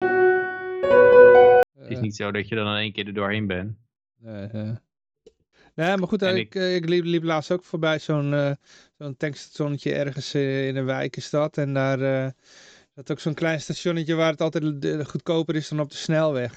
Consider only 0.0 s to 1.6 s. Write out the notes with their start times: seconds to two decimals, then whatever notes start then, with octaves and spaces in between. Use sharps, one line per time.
0.02 F#4
0.83 C#5
0.91 B4
1.12 B4
1.35 F#5